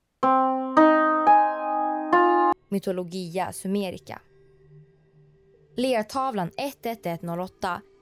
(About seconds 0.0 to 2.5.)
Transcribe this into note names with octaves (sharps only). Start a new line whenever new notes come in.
C4
D#4
G#5
F4